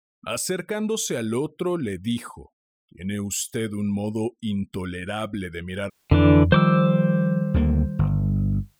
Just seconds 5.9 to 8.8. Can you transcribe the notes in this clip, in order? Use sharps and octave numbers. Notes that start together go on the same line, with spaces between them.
F2 D3 E3 D4
D#3 F3 G3 C5 D6 E6
D2 D3 A#3
G1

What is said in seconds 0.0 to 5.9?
Acercándose al otro, le dijo Tiene usted un modo intolerable de mirar